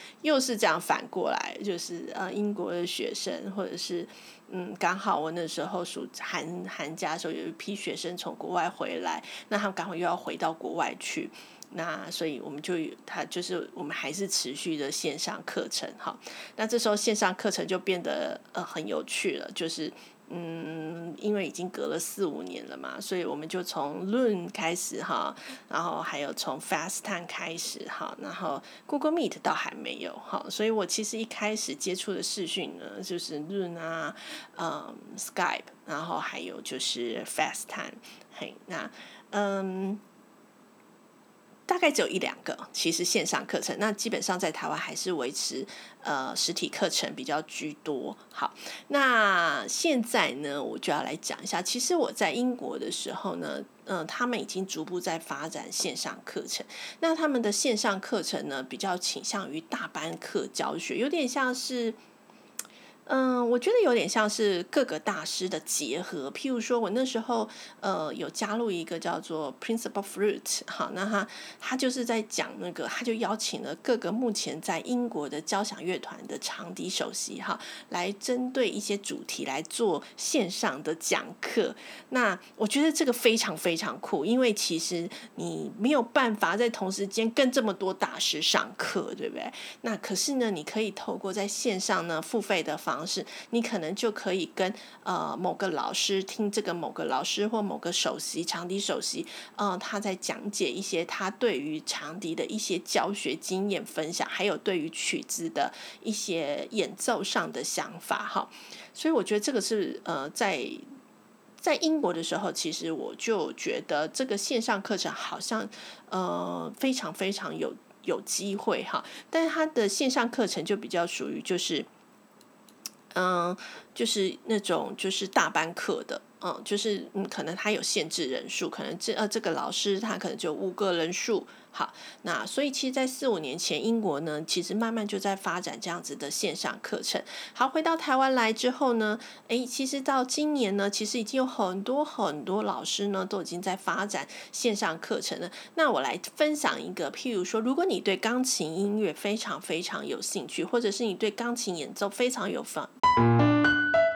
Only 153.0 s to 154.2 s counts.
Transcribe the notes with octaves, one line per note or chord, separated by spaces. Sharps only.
B5
A#2
D4
F#6
E5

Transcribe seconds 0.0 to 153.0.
又是这样反过来，就是呃，英国的学生，或者是嗯，刚好我那时候暑寒寒假的时候，有一批学生从国外回来，那他们刚好又要回到国外去，那所以我们就他就是我们还是持续的线上课程哈，那这时候线上课程就变得呃很有趣了，就是。嗯，因为已经隔了四五年了嘛，所以我们就从 Zoom 开始哈，然后还有从 FastTime 开始哈，然后 Google Meet 倒还没有哈，所以我其实一开始接触的视讯呢，就是 Zoom 啊，嗯，Skype，然后还有就是 FastTime，嘿，那嗯。大概只有一两个，其实线上课程，那基本上在台湾还是维持呃实体课程比较居多。好，那现在呢，我就要来讲一下，其实我在英国的时候呢，嗯、他们已经逐步在发展线上课程。那他们的线上课程呢，比较倾向于大班课教学，有点像是。嗯，我觉得有点像是各个大师的结合。譬如说，我那时候 呃有加入一个叫做 Principal Flute，好，那他 他就是在讲那个，他就邀请了各个目前在英国的交响乐团的长笛首席哈，来针对一些主题来做线上的讲课。那我觉得这个非常非常酷，因为其实你没有办法在同时间跟这么多大师上课，对不对？那可是呢，你可以透过在线上呢付费的方方式，你可能就可以跟呃某个老师听这个某个老师或某个首席长笛首席，呃，他在讲解一些他对于长笛的一些教学经验分享，还有对于曲子的一些演奏上的想法哈。所以我觉得这个是呃在在英国的时候，其实我就觉得这个线上课程好像呃非常非常有有机会哈，但是他的线上课程就比较属于就是。嗯，就是那种就是大班课的，嗯，就是嗯，可能他有限制人数，可能这呃这个老师他可能就五个人数。好，那所以其实，在四五年前，英国呢，其实慢慢就在发展这样子的线上课程。好，回到台湾来之后呢，诶，其实到今年呢，其实已经有很多很多老师呢，都已经在发展线上课程了。那我来分享一个，譬如说，如果你对钢琴音乐非常非常有兴趣，或者是你对钢琴演奏非常有非